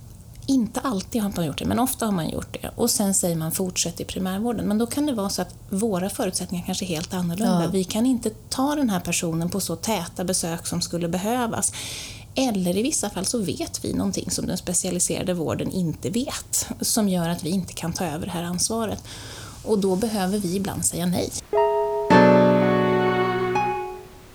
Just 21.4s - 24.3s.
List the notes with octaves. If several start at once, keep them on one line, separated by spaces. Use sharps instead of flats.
G#4 E5 A#5
B2 F#3 D4 A4 C5
F#4
G#5